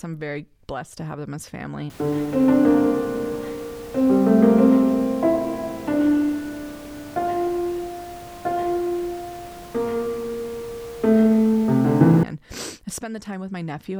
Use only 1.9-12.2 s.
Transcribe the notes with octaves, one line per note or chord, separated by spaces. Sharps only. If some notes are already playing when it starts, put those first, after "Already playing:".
D3
C4
D4
A#3
C4
G3
A3
A#3
C4
E4
D4
F4
F4
A#3
A3
C3
D3
E3